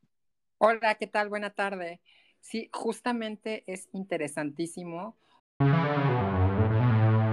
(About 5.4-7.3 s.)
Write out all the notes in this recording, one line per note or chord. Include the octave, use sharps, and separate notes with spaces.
C#3
E3
D3
C#3
B2
G2
F#2
G2
A2
A2
B2
A2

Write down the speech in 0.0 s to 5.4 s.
Hola, ¿qué tal? Buena tarde. Sí, justamente es interesantísimo